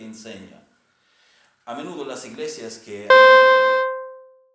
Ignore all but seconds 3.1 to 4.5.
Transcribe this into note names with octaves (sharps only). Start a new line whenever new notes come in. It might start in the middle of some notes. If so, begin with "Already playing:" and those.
Already playing: C5